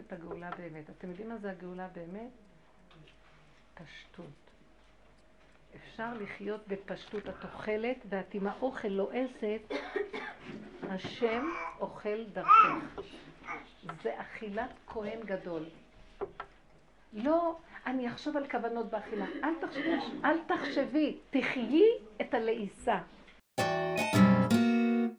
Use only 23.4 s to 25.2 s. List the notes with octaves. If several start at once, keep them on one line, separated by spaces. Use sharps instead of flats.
E2 E3 F#4 D5 G5
D#5 F#5 G#5 A5
F#2 B2 G3 C4 C#4
A#3 B3 F#4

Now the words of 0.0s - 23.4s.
את הגאולה באמת. אתם יודעים מה זה הגאולה באמת? פשטות. אפשר לחיות בפשטות התוחלת, ואת עם האוכל לועסת, השם אוכל דרכך. זה אכילת כהן גדול. לא, אני אחשוב על כוונות באכילה. אל תחשבי, אל תחשבי, תחיי את הלעיסה.